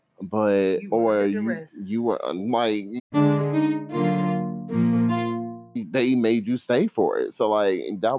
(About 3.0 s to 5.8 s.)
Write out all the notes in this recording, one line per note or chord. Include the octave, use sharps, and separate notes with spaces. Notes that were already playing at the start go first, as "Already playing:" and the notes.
D3 G#3 D4
D#4
D3 F#3 A#3 F4
A#2 F3 A#3
F4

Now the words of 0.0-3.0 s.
but You or you you were um, like